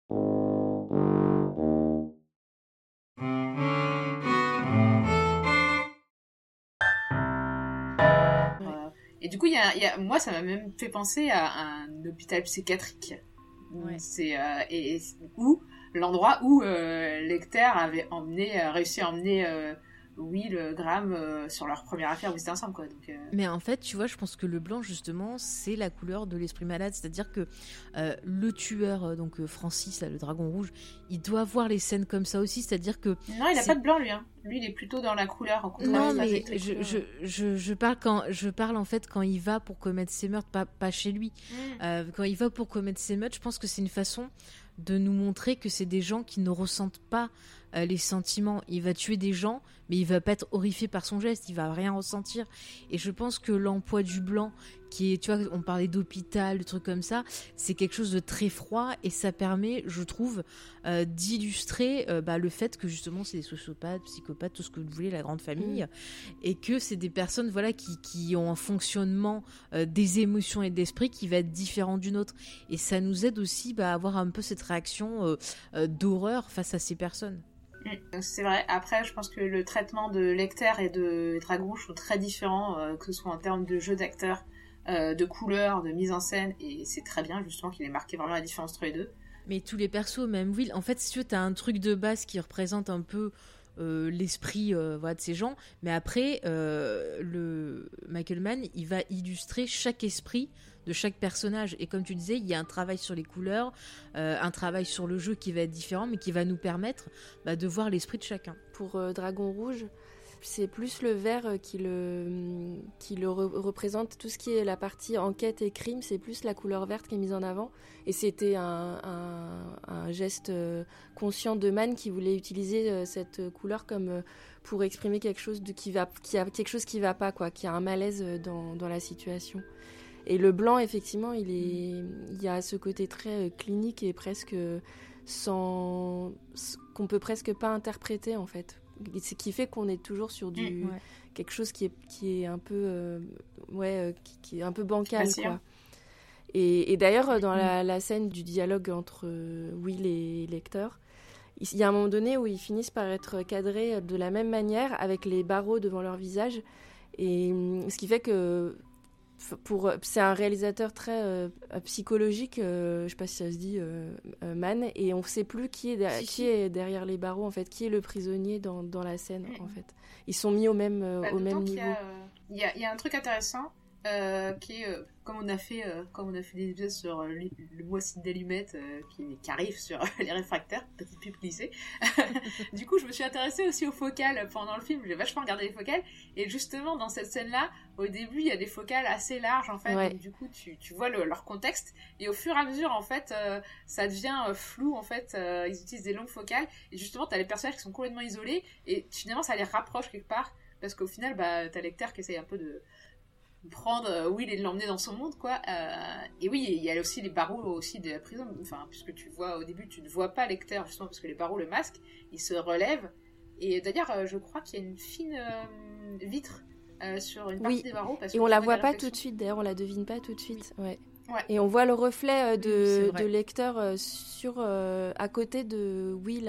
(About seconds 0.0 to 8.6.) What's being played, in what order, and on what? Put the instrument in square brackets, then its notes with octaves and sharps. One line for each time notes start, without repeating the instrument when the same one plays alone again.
[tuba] G#1
G1
D#2
[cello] C3
D3 C#4
B3 F#4
A2 C3
E2 A4
D4 C5
[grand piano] A5 G6 A6
C2
F#1 C#2 E3 E4 D#5 A6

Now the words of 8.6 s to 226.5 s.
Ouais. euh, et du coup, il y a, y a- moi, ça m'a même fait penser à un hôpital psychiatrique. Ouais. C'est euh, et, et où l'endroit où euh, Lecter avait emmené, euh, réussi à emmener euh, Will, Graham euh, sur leur première affaire où ils étaient ensemble, quoi. Donc, euh, Mais en fait, tu vois, je pense que le blanc, justement, c'est la couleur de l'esprit malade. C'est-à-dire que euh, le tueur, euh, donc euh, Francis, là, le dragon rouge, il doit voir les scènes comme ça aussi. C'est-à-dire que non, il a C'est- pas de blanc lui. Hein. Lui, il est plutôt dans la couleur. En non, mais je, je, je, je parle quand je parle en fait quand il va pour commettre ses meurtres, pas, pas chez lui. Mm. Euh, quand il va pour commettre ses meurtres, je pense que c'est une façon de nous montrer que c'est des gens qui ne ressentent pas euh, les sentiments. Il va tuer des gens, mais il va pas être horrifié par son geste, il va rien ressentir. Et je pense que l'emploi du blanc, qui est, tu vois, on parlait d'hôpital, de trucs comme ça, c'est quelque chose de très froid et ça permet, je trouve, euh, d'illustrer euh, bah, le fait que justement c'est des sociopathes, psychopathes, tout ce que vous voulez, la grande famille, et que c'est des personnes voilà qui, qui ont un fonctionnement des émotions et d'esprit qui va être différent d'une autre. Et ça nous aide aussi bah, à avoir un peu cette réaction d'horreur face à ces personnes. Mm. C'est vrai. Après, je pense que le traitement de Lecter et de Dragon sont très différents, euh, que ce soit en termes de jeu d'acteur, euh, de couleurs, de mise en scène, et c'est très bien justement qu'il ait marqué vraiment la différence entre les deux. Mais tous les persos, même Will, en fait, si tu t'as un truc de base qui représente un peu euh, l'esprit euh, voilà, de ces gens, mais après, euh, le Michael Mann, il va illustrer chaque esprit de chaque personnage. Et comme tu disais, il y a un travail sur les couleurs, un travail sur le jeu qui va être différent, mais qui va nous permettre bah, de voir l'esprit de chacun. Pour Dragon Rouge, c'est plus le vert euh, qui le, qui le re- représente. Tout ce qui est la partie enquête et crime, c'est plus la couleur verte qui est mise en avant. Et c'était un, geste euh, conscient de Mann qui voulait utiliser euh, cette couleur comme pour exprimer quelque chose qui va, qui a quelque chose qui va pas, quoi, qui a un malaise dans, dans la situation. Et le blanc, effectivement, il est, il y a ce côté très clinique et presque sans, qu'on peut presque pas interpréter en fait. Ce qui fait qu'on est toujours sur du Mm, ouais. quelque chose qui est qui est un peu euh, ouais euh, qui, qui est un peu bancal quoi. Et, et d'ailleurs euh, dans Mm. la, la scène du dialogue entre Will et Lecter, il y a un moment donné où ils finissent par être cadrés de la même manière avec les barreaux devant leur visage et hum, ce qui fait que pour c'est un réalisateur très euh, psychologique euh, je sais pas si ça se dit euh, euh, man et on sait plus qui est, derrière- Si, qui si. est derrière les barreaux en fait qui est le prisonnier dans, dans la scène en fait. Ils sont mis au même euh, Bah, au même niveau a, euh, Il y, a, il y a un truc intéressant euh, qui est, euh, comme on a fait, euh, comme on a fait des épisodes sur euh, le, le mois d'allumettes qui, qui arrive sur les réfractaires, petite pub glissée. du coup, je me suis intéressée aussi aux focales pendant le film. J'ai vachement regardé les focales. Et justement, dans cette scène-là, au début, il y a des focales assez larges, en fait. Ouais. Donc, du coup, tu, tu vois le- leur contexte. Et au fur et à mesure, en fait, ça devient flou, en fait. Ils utilisent des longues focales. Et justement, t'as les personnages qui sont complètement isolés. Et finalement, ça les rapproche quelque part. Parce qu'au final, bah, t'as Lecter qui essaye un peu de prendre euh, Will et de l'emmener dans son monde, quoi. Euh, et oui, il y a aussi les barreaux aussi de la prison. Enfin, puisque tu vois, au début, tu ne vois pas Lecter, justement, parce que les barreaux le masquent. Il se relève. Et d'ailleurs, euh, je crois qu'il y a une fine euh, vitre euh, sur une partie Oui. des barreaux. Parce Et on la voit pas tout de suite, d'ailleurs, on la devine pas tout de suite. Ouais. Ouais. Et on voit le reflet euh, de, lecteur euh, sur, euh, à côté de Will.